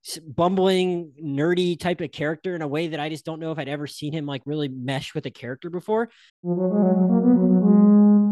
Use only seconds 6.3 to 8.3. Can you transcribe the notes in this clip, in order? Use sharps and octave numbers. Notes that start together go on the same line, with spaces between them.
F3
F#3
G#3
F#3
F#3
A#3
B3
F#3
F#3
G#3